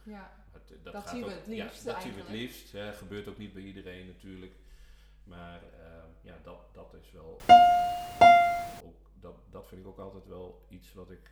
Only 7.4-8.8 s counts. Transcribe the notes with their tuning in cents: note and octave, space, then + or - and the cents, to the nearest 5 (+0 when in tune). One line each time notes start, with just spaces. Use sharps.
F5 +20
F5 -10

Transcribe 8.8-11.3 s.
ook, dat, dat vind ik ook altijd wel iets wat ik,